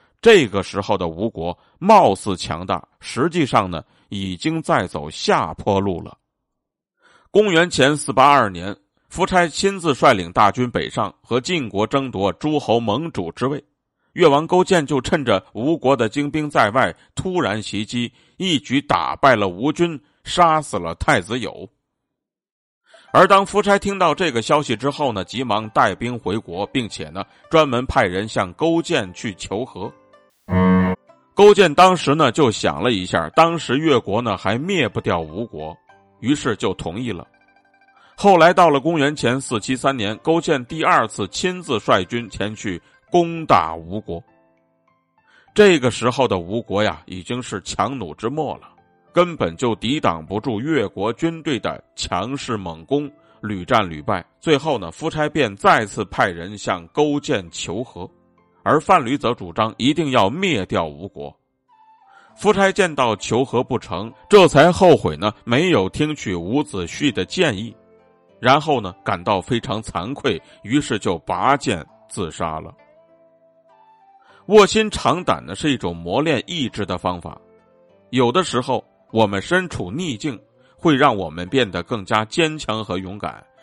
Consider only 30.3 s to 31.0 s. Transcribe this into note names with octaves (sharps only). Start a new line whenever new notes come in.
F#2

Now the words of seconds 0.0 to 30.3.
这个时候的吴国貌似强大，实际上呢已经在走下坡路了。公元前四八二年，夫差亲自率领大军北上，和晋国争夺诸侯盟主之位。越王勾践就趁着吴国的精兵在外，突然袭击，一举打败了吴军，杀死了太子友。而当夫差听到这个消息之后呢，急忙带兵回国，并且呢，专门派人向勾践去求和。